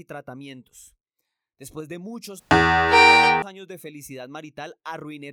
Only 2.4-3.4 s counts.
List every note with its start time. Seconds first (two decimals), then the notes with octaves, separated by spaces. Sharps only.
2.51 E2
2.90 A#4 G5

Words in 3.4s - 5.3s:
años de felicidad marital, arruiné